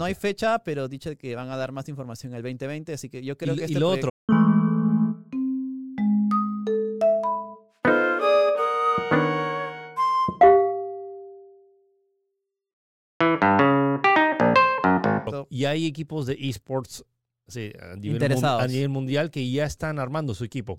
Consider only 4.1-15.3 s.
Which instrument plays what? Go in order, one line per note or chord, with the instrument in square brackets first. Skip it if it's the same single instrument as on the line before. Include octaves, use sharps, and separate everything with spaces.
[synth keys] E3 G#3 A3
[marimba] C4
G#3
D#6
A4
E5
B5
[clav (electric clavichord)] B3 D#4 [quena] F4 [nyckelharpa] A4 C5
[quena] G#4 [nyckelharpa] D5 D#6
[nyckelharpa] A#4 F#5 [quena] D#6
[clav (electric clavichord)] D#3 B3 D4 [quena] C#5
[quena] C6
[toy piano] G4 F5
[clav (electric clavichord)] E3
G2
C#3
G4
D#4
A#1
C5
F#2
G#1